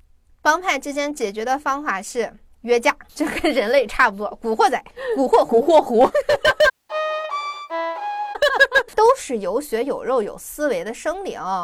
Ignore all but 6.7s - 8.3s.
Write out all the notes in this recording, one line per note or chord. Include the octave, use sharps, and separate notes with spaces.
D#5
D6
E4
G#5